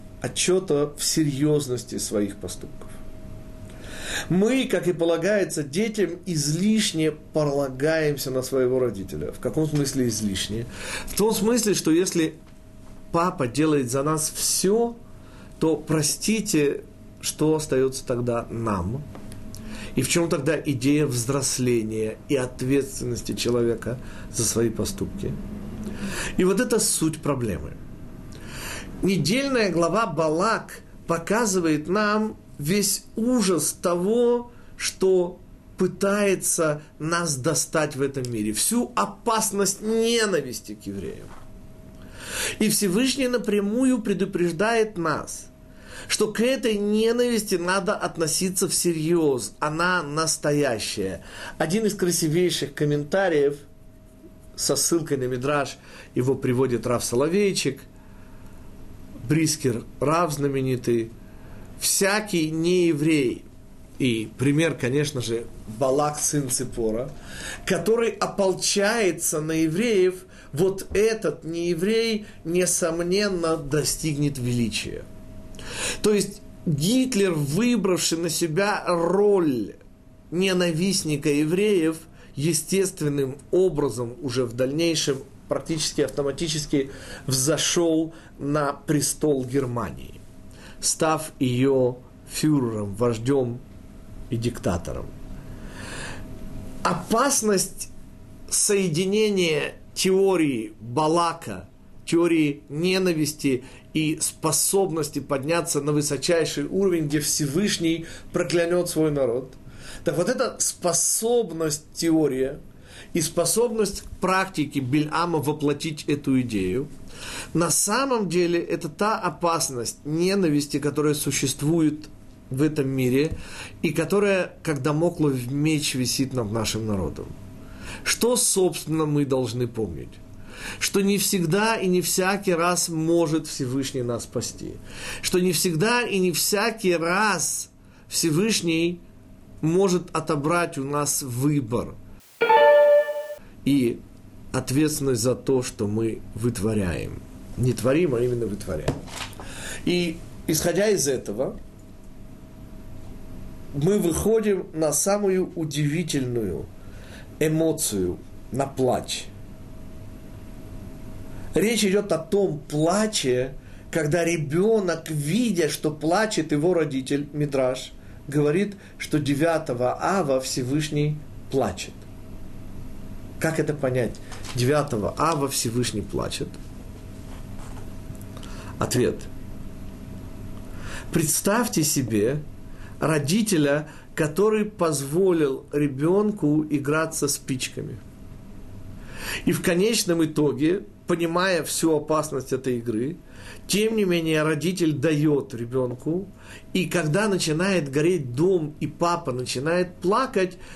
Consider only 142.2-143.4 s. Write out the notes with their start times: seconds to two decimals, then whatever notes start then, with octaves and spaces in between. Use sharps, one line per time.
142.42 A#4
142.49 A5
142.57 D5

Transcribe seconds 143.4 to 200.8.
и ответственность за то, что мы вытворяем. Не творим, а именно вытворяем. И исходя из этого, мы выходим на самую удивительную эмоцию, на плач. Речь идет о том плаче, когда ребенок, видя, что плачет его родитель, Мидраш, говорит, что 9 ава Всевышний плачет. Как это понять? 9 ава Всевышний плачет. Ответ. Представьте себе родителя, который позволил ребенку играться спичками. И в конечном итоге понимая всю опасность этой игры, тем не менее родитель дает ребенку, и когда начинает гореть дом, и папа начинает плакать,